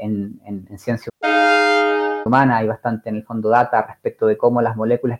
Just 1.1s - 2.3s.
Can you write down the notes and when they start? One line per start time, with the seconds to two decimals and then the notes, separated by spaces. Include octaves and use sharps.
1.24 D#4 G#4 F5